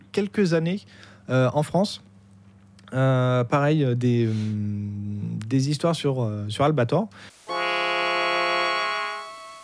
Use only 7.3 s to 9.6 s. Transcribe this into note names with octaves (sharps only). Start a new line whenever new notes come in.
F3 G#3 E5 C#6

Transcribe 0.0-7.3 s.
quelques années en France. Euh, pareil, euh, des, hum, des histoires sur, euh, sur Albator,